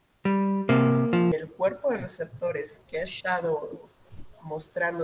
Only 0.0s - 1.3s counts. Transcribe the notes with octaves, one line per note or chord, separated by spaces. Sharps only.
G3
C3 A#3
F3